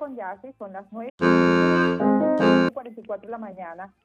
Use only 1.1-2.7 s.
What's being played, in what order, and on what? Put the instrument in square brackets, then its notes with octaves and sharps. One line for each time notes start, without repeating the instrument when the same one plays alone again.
[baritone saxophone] F2 [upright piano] G#3 C4
[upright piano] G#3 C4
C4 D#4
G#3 C4
C4 D#4
[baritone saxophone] F2 [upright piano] G#3 C4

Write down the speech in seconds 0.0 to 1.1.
con Yassi, son las 9